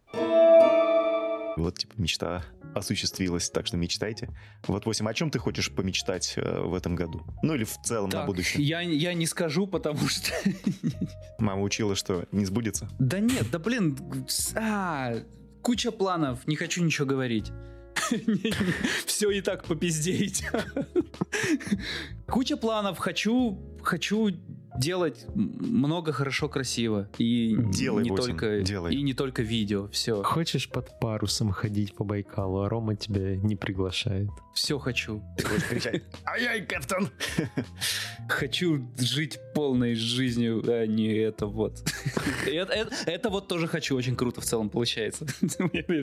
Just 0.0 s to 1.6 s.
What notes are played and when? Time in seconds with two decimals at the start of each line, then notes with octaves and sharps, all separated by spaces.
0.14 A3 A#3 E4 E5 D6
0.60 D#4 A4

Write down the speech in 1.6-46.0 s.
вот, типа, мечта осуществилась, так что мечтайте. Вот, 8, о чем ты хочешь помечтать э, в этом году? Ну или в целом на Так, будущее? я, я не скажу, потому что... Мама учила, что не сбудется. Да нет, да блин, а, куча планов, не хочу ничего говорить. Все и так попиздеть. Куча планов. Хочу, хочу делать много хорошо красиво и Делай, не Бусин, только делай. и не только видео все Хочешь под парусом ходить по Байкалу, а Рома тебя не приглашает. все хочу Ты будешь кричать «Ай-яй, капитан!» хочу жить полной жизнью а не это вот это, это- это вот тоже хочу очень круто в целом получается мне, мне